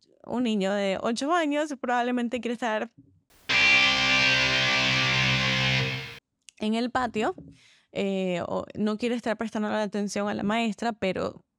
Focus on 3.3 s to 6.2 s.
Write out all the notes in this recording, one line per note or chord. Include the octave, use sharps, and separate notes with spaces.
C2 G4